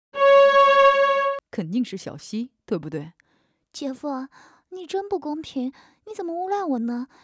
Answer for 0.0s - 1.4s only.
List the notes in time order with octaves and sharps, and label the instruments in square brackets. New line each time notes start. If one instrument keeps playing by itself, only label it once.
[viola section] C#5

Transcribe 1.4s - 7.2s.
肯定是小西，对不对？姐夫，你真不公平！你怎么诬赖我呢？